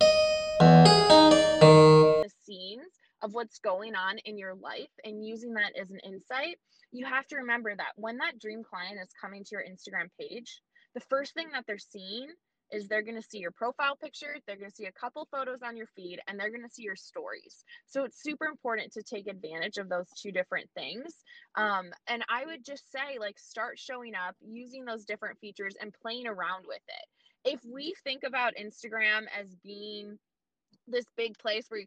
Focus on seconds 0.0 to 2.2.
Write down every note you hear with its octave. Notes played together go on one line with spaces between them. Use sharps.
D#5
E2
G#4
D#4
D5
D#3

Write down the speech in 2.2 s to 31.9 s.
the scenes of what's going on in your life and using that as an insight. You have to remember that when that dream client is coming to your Instagram page, the first thing that they're seeing is they're going to see your profile picture, they're going to see a couple photos on your feed, and they're going to see your stories. So it's super important to take advantage of those two different things. Um, and I would just say, like, start showing up using those different features and playing around with it. If we think about Instagram as being this big place where you